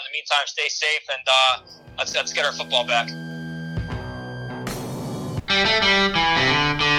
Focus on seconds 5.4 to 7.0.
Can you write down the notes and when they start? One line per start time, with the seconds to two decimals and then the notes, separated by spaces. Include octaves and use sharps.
5.50 G3
5.65 A3
5.82 G3
6.15 E3
6.37 C3
6.48 D3
6.81 D3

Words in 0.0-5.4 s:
In the meantime, stay safe and, uh, let's, let's get our football back.